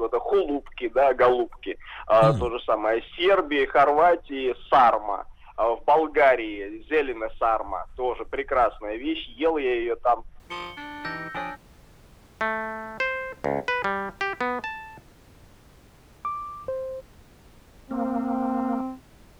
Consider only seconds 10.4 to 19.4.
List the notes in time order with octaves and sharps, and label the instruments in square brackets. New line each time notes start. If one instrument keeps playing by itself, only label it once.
[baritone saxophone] F3 [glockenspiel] C#7 G7
[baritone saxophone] D4
[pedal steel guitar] E3 D#4 G4 [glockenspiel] E6 G6 A#6
[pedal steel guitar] F3 G5 D#6 [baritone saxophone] D4 [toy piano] C#5 G#5
[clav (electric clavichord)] A3
C5
C#2
B4
G3
G4
B3
A5
[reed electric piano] D6
C5
[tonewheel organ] A#3 [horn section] C4